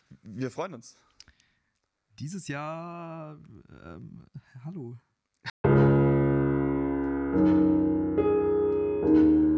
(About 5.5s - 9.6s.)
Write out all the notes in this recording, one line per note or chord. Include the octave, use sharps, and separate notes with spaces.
C#2 C#3
F#2 D#3
G#4
D#2 D#3